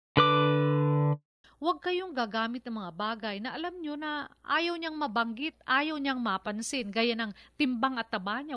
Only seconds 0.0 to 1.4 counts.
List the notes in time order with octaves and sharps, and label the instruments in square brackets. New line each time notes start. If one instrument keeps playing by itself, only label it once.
[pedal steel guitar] D3 B4 D6